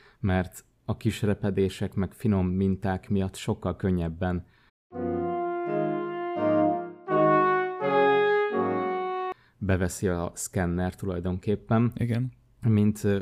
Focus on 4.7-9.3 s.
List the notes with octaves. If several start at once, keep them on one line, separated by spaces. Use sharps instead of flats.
F#2 F3 B3 F4
D#3 G#3 D#4
G#2 F3 A#3 D#4
D#3 G#3 D#4 F#4
C#3 F#3 C#4 G#4
G#2 F#3 A#3 C#4 F#4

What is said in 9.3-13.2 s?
beveszi a szkenner tulajdonképpen. Igen mint